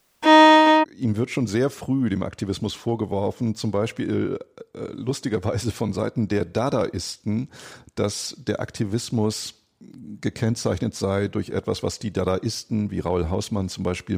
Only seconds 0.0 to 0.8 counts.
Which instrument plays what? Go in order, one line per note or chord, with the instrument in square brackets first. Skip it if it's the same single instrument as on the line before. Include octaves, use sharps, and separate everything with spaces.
[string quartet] D#4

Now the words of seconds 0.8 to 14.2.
Ihm wird schon sehr früh dem Aktivismus vorgeworfen, zum Beispiel äh, lustigerweise von Seiten der Dadaisten, dass der Aktivismus gekennzeichnet sei durch etwas, was die Dadaisten wie Raul Hausmann zum Beispiel